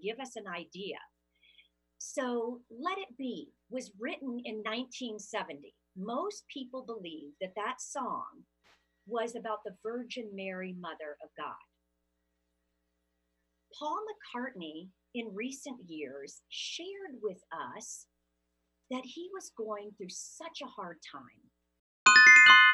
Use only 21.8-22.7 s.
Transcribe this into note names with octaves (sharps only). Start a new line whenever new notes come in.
C6 D#6 F#6 D#7
A6
C7
D#7
C6 D#6 F#6 F#7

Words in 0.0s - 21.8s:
Give us an idea. So, Let It Be was written in 1970. Most people believe that that song was about the Virgin Mary, Mother of God. Paul McCartney, in recent years, shared with us that he was going through such a hard time